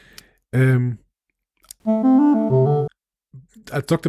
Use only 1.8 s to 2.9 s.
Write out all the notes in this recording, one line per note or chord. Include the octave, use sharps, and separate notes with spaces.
A3
C4
D4
A3
C3
D3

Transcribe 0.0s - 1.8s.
Ähm,